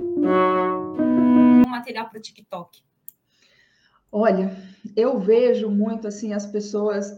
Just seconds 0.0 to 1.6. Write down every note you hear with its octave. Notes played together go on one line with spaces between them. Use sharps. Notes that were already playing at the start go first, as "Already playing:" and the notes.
Already playing: E4 F4
D4
F#3 D#4
B3 D#4
E4
D#4